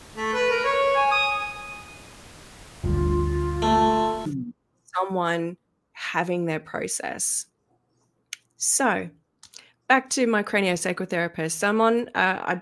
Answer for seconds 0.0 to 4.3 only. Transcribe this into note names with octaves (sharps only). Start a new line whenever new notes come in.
A3
B4
A#4
C#5
G#5
D#6
G1 D2 G2 F4
A3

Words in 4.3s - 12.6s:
mm. someone having their process. So, back to my craniosacral therapist. Someone uh, I've